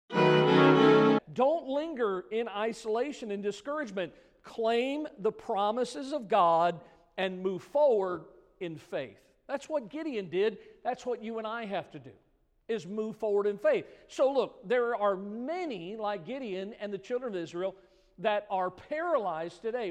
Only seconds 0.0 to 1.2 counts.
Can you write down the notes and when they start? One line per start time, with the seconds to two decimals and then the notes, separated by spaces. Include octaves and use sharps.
0.15 D#3 F#3 A3 B4
0.46 D#3 F#3 C#4 A4
0.78 D#3 A3 C#4 A4